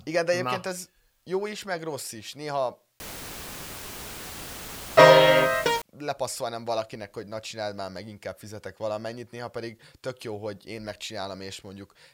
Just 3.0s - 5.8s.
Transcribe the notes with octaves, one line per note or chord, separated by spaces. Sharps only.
C3 D#3 A#4 C5 D#5 E5
A#4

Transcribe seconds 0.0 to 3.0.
Igen, de egyébként Na. ez jó is, meg rossz is. Néha